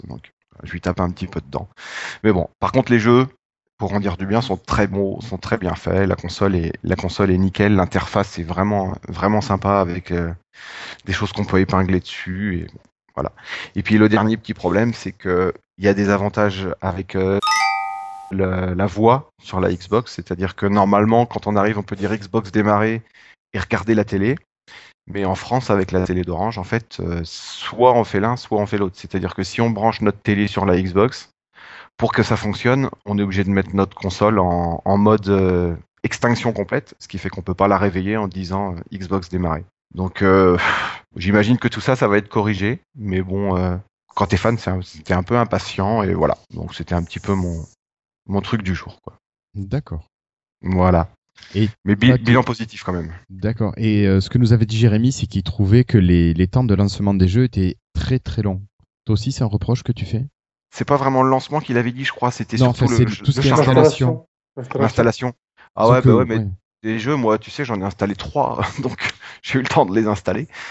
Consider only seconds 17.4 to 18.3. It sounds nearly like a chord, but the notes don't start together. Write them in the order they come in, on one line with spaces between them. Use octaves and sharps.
D#6 A5 B6 C7 G5